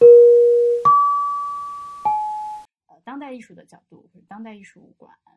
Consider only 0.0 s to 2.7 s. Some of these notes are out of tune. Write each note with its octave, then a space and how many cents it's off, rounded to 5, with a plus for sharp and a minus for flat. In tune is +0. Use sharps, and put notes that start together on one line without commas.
A#4 +40
D6 -35
G#5 +40